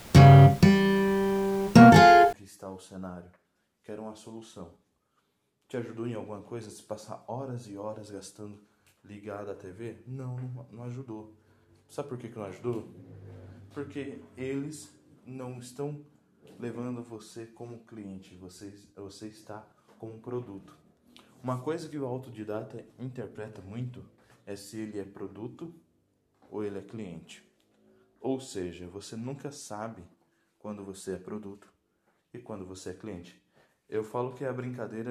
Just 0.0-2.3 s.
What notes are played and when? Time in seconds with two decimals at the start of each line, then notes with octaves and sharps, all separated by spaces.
0.15 G2 C#3 G3
0.63 G3
1.75 B2 A#3
1.92 F4 G#4 A4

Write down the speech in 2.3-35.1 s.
que está o cenário. Quero uma solução. Te ajudou em alguma coisa se passar horas e horas gastando ligado à TV? Não, não, não ajudou. Sabe por que, que não ajudou? Porque eles não estão levando você como cliente, você, você está como produto. Uma coisa que o autodidata interpreta muito é se ele é produto ou ele é cliente. Ou seja, você nunca sabe quando você é produto e quando você é cliente. Eu falo que a brincadeira